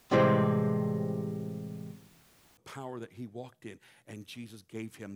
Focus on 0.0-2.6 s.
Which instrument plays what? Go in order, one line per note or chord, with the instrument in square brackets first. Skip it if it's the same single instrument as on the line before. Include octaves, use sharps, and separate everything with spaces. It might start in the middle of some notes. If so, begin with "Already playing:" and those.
[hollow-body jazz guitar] A2 C3 E3 G3 G#3 C4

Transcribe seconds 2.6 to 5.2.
power that he walked in. And Jesus gave him